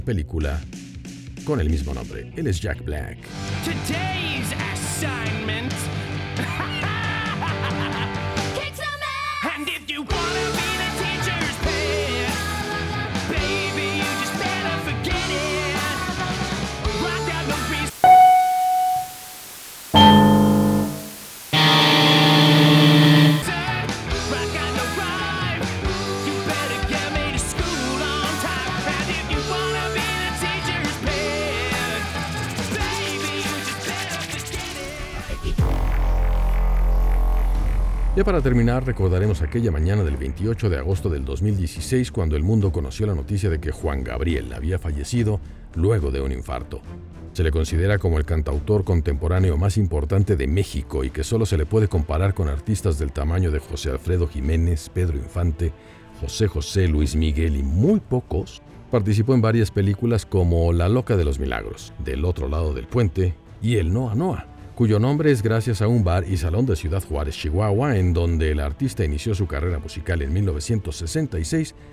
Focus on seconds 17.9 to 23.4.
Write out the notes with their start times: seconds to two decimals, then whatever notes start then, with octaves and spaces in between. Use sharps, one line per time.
18.04 F#5
19.94 G1 G#3 A5 G7
21.53 D3 D#3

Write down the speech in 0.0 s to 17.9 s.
película con el mismo nombre. Él es Jack Black.